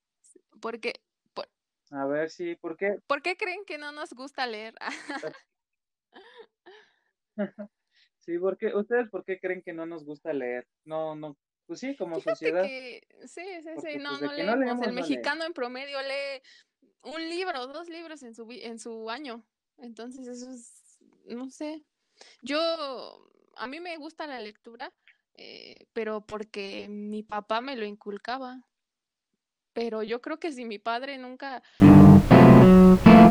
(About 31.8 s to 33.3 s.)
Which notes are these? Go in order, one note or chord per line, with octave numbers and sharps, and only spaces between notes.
G2 D3 D#3
C3 F3 F#3 G#3 A3 B3
F#3
F3 A3 A#3 E4 F4 B4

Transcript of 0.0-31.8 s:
Porque... A ver, sí, ¿por qué? ¿Por qué creen que no nos gusta leer? sí, porque ustedes por qué creen que no nos gusta leer? No, no, pues sí, como Fíjate sociedad. que, sí, sí, Porque, sí, no, pues, no no leemos. El no mexicano en promedio lee un libro, dos libros en su, en su año. Entonces, eso es, no sé. Yo, a mí me gusta la lectura, eh, pero porque mi papá me lo inculcaba. Pero yo creo que si mi padre nunca